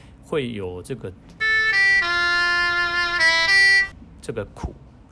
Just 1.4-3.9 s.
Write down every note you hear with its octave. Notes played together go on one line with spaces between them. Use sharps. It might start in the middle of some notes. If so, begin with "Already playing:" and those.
Already playing: A4
G4
F4
E4
G4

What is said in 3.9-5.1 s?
这个苦。